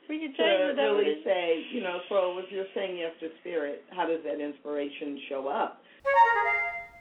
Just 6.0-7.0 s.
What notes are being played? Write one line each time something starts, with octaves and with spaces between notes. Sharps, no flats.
C#5
A#5
A#4
G#4
F5